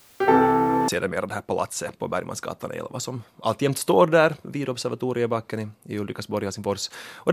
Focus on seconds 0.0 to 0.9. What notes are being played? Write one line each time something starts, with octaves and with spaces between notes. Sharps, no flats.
G4
C2 C3 E3 A4
C3 E3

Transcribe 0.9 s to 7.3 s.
sedermera det här palatset på Bergmansgatan 11 som alltjämt står där vid Observatoriebacken i, i Ulrikasborg, Helsingfors. Och